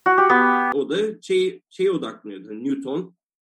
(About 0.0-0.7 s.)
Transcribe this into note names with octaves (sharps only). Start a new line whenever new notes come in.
F#4
G4
B3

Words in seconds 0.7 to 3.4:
o da şey şeye odaklanıyordu. Newton